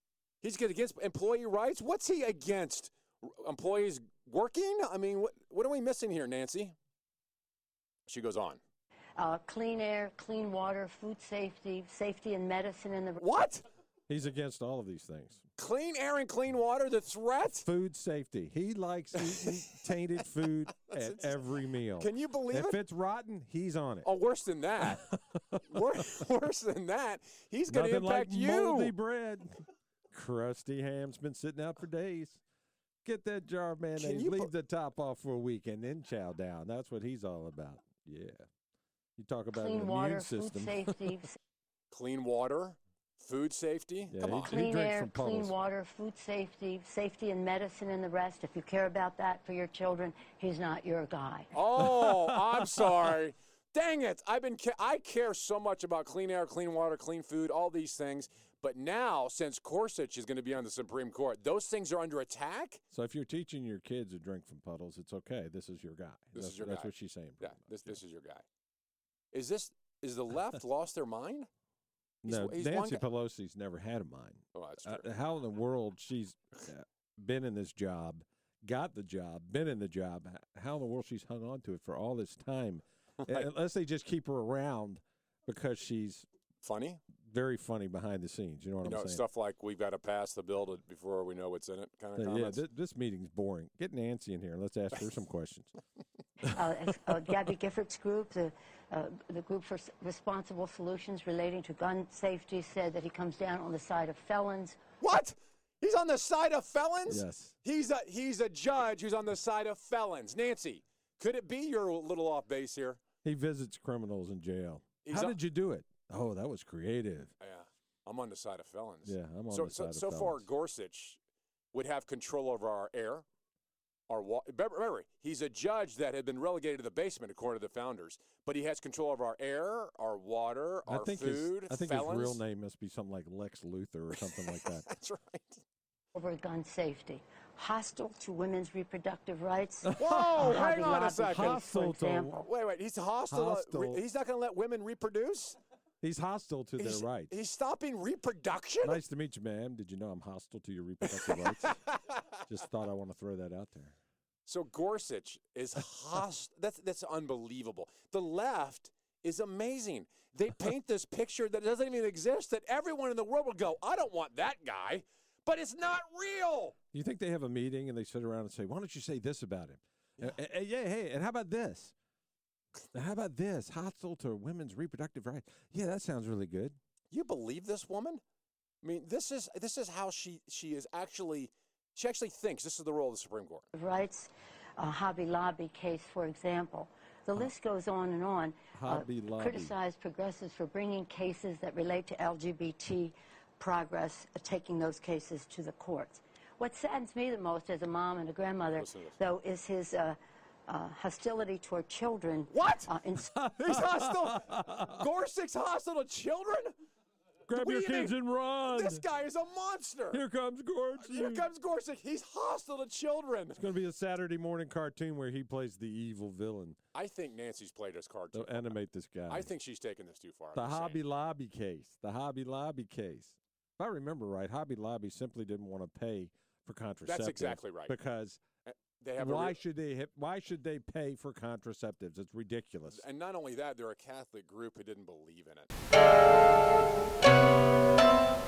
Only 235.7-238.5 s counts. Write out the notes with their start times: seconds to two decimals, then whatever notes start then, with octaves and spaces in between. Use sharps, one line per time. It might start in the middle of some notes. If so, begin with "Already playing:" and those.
235.93 D3 G3 G#3 A4 F5
237.22 C3 B3 C#5 F#5
237.98 C4 E5 A5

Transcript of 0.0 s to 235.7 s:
He's against employee rights. What's he against? Employees working? I mean, what what are we missing here, Nancy? She goes on. Uh, clean air, clean water, food safety, safety and medicine in the What? He's against all of these things. Clean air and clean water? The threat? Food safety. He likes eating tainted food at every meal. Can you believe if it? If it's rotten, he's on it. Oh, worse than that. worse, worse than that. He's going to Nothing impact like you. moldy bread. Crusty ham's been sitting out for days. Get that jar of mayonnaise, leave bu- the top off for a week, and then chow down. That's what he's all about. Yeah. You talk about an clean immune water, food system. safety, Clean water, food safety. Yeah, Come on. clean drinks air, from clean water, food safety, safety and medicine and the rest. If you care about that for your children, he's not your guy. Oh, I'm sorry. Dang it! I've been ca- I care so much about clean air, clean water, clean food, all these things. But now, since Gorsuch is going to be on the Supreme Court, those things are under attack. So if you're teaching your kids to drink from puddles, it's okay. This is your guy. This that's, is your That's guy. what she's saying. Yeah, pretty this much. this is your guy. Is this is the left lost their mind? He's- no, he's one Nancy Pelosi's never had a mind. Oh, that's Uh, true. how in the world she's been in this job, got the job, been in the job? How in the world she's hung on to it for all this time? Uh, Unless they just keep her around because she's Funny, very funny behind the scenes. You know what you I'm know, saying? stuff like we've got to pass the bill to, before we know what's in it. Kind of Uh, yeah, comments. th- this meeting's boring. Get Nancy in here and let's ask her some questions. uh, uh, Gabby Giffords group, the, uh, the group for responsible solutions relating to gun safety, said that he comes down on the side of felons. What? He's on the side of felons? Yes. He's a he's a judge who's on the side of felons. Nancy, could it be you're a little off base here? He visits criminals in jail. He's How on- did you do it? Oh, that was creative. Yeah, I'm on the side of felons. Yeah, I'm on so, the so, side of so so far. Gorsuch would have control over our air, our remember, remember, he's a judge that had been relegated to the basement, according to the founders. But he has control over our air, our water, I our think food. his I think felons. his real name must be something like Lex Luthor or something like that. That's right. over gun safety, hostile to women's reproductive rights. Whoa, Uh, hang on a second. case, for Hostile to- example. Wait, wait. He's hostile. to- Hostile. he's not going to let women reproduce. He's hostile to He's, their rights. He's stopping reproduction. Nice to meet you, ma'am. Did you know I'm hostile to your reproductive rights? Just thought I want to throw that out there. So Gorsuch is hostile. that's that's unbelievable. The left is amazing. They paint this picture that doesn't even exist. That everyone in the world will go, I don't want that guy, but it's not real. You think they have a meeting and they sit around and say, "Why don't you say this about him?" Yeah, hey, yeah, hey, and how about this? How about this? Hostile to women's reproductive rights. Yeah, that sounds really good. You believe this woman? I mean, this is this is how she she is actually. She actually thinks this is the role of the Supreme Court. rights, uh, Hobby Lobby case, for example. The list goes on and on. Hobby Lobby. Criticize progressives for bringing cases that relate to LGBT progress, uh, taking those cases to the courts. What saddens me the most as a mom and a grandmother, Listen to this. though, is his uh, uh, hostility toward children. What? Uh, in, He's hostile. Gorsuch's hostile to children. Grab your you kids and run. This guy is a monster. Here comes Gorge. Here comes Gorsuch. He's hostile to children. It's going to be a Saturday morning cartoon where he plays the evil villain. I think Nancy's played his card too They'll far. animate this guy. I think she's taken this too far. I'm the just saying. Hobby Lobby case. The Hobby Lobby case. If I remember right, Hobby Lobby simply didn't want to pay for contraceptives. That's exactly right. Because uh, They have a why real- should they ha- why should they pay for contraceptives? It's ridiculous. and not only that, they're a Catholic group who didn't believe in it.